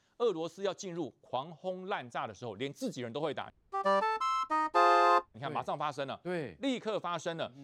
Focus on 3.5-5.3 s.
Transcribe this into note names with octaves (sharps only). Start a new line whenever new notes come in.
G4
G3 D5
A4 A5
C6 E6
D#4 D#5
F4 G#4 C5 A5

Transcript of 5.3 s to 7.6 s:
你看，马上发生了，对，立刻发生了。